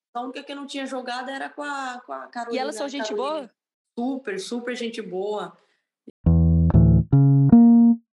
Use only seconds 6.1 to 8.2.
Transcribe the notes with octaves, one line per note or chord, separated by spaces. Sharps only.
E2
D2 A2 E3
C#3
A#3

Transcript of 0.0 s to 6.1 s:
A única que eu não tinha jogado era com a, com a Carolina. E elas são gente Carolina. boa? Super, super gente boa.